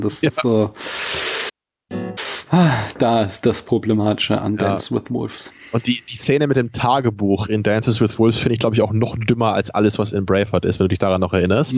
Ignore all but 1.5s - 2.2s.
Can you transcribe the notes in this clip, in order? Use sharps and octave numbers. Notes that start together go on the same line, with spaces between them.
A2 F#3 B3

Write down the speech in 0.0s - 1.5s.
Das ja. ist so.